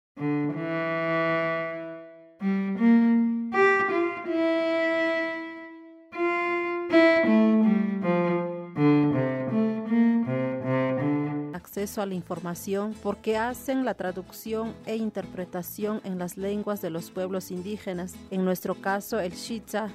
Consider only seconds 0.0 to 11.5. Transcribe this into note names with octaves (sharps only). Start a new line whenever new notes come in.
D3
E3
G3
A#3
G4
F4
E4
F4
E4
A3
G3
F3
D3
C3
A3
A#3
C3
C3
D3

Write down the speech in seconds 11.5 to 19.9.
acceso a la información porque hacen la traducción e interpretación en las lenguas de los pueblos indígenas, en nuestro caso el Shitza